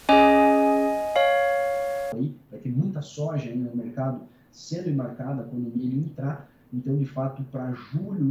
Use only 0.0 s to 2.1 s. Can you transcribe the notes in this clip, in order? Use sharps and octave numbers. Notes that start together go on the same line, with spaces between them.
C#4 G#4 D#5 G#5
C#5 F5